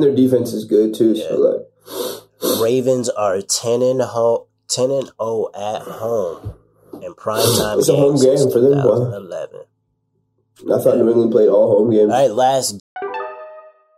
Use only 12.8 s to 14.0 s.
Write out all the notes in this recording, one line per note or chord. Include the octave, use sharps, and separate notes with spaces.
F#5
G4
B4
A5
D#5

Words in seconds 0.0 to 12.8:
their defense is good too. So like, Ravens are ten and ho- ten and zero at home and prime time. It's a home game for them, boy. 2011. I thought New England played all home games. All right, last